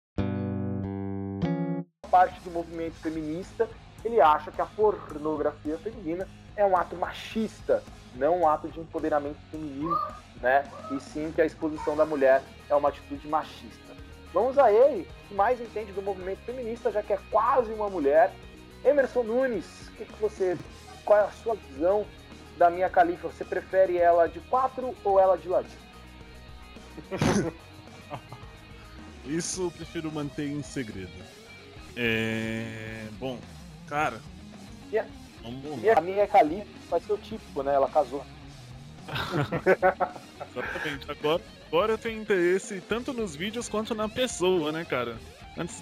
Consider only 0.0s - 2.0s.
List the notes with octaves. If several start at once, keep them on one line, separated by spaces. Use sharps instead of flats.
G2 B2
G2
E3 F3 C4 C#4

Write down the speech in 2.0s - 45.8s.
parte do movimento feminista, ele acha que a pornografia feminina é um ato machista não um ato de empoderamento feminino, né? E sim que a exposição da mulher é uma atitude machista. Vamos a ele, que mais entende do movimento feminista, já que é quase uma mulher. Emerson Nunes, que, que você, qual é a sua visão da minha califa? Você prefere ela de quatro ou ela de ladinho? Isso eu prefiro manter em segredo. É. Bom, cara. E a, e a minha califa vai ser o típico, né? Ela casou. Exatamente. Agora, agora eu tenho interesse tanto nos vídeos quanto na pessoa, né, cara? Antes